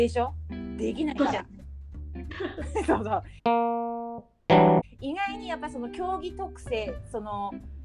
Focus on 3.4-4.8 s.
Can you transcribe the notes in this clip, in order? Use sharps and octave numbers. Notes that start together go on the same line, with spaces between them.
A#3
E3 F#3 G3 D4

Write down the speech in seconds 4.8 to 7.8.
意外にやっぱその競技特性その